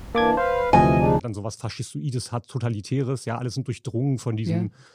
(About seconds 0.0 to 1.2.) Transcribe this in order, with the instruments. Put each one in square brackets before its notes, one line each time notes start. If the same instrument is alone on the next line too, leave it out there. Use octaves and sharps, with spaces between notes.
[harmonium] E3 D4 [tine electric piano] A#3 D6 G#6
[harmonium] B4 F5 [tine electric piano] C5
[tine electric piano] D2 C3 F3 [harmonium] E3 D#5 [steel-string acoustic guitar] G#5
[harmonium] C#3 D4 D#4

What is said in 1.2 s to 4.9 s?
dann sowas Faschistoides hat, Totalitäres, ja, alle sind durchdrungen von diesem ja.